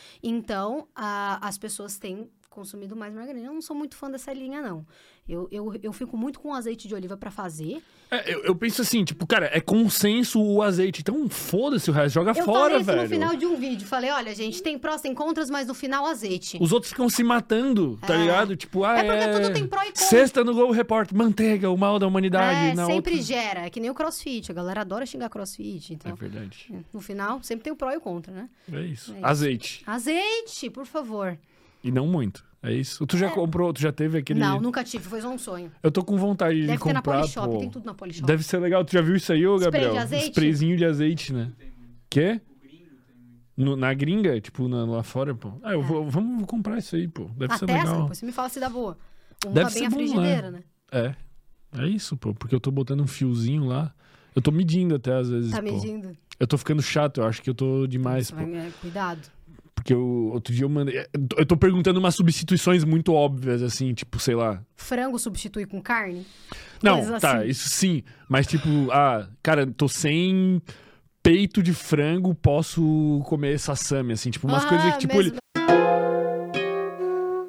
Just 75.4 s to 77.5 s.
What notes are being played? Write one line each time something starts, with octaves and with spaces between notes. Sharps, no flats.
E4 F5
F3 F4 G#4 B4
G4 C#5 D#5
F#4